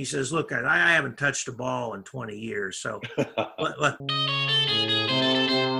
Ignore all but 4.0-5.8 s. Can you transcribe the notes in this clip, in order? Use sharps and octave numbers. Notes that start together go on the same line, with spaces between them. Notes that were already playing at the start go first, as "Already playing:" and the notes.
Already playing: C#3
D#5
C#5
A4
A2 G#4
G#4
C3 C5
A4
A4
C3 C5